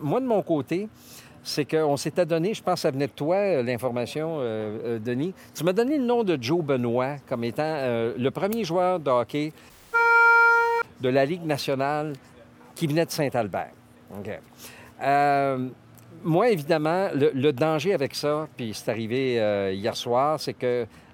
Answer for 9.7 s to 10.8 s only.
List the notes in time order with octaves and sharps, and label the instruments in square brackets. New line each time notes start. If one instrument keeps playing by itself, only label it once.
[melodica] A#4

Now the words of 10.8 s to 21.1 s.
de la Ligue nationale qui venait de Saint-Albert. moi, évidemment, le, danger avec ça, puis c'est arrivé hier soir, c'est que